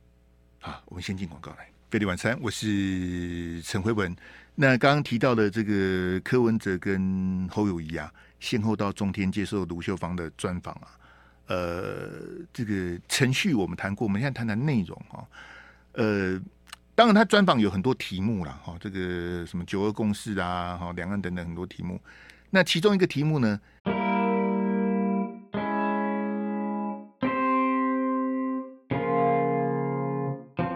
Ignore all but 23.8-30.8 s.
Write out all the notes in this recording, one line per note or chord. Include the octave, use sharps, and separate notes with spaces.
G3 A#3 E4 A#4
G#3 C#4 E4
C4 G4 C5
C#3 F3 A#3 F4
F3 C4